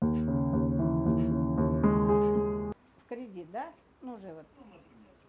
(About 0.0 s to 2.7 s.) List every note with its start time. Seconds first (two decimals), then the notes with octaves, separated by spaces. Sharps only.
0.02 D#2
0.28 C#3
0.53 D#2
0.79 E3
1.06 D#2
1.31 C#3
1.58 D#2
1.83 G#3
2.09 G#4
2.35 G#3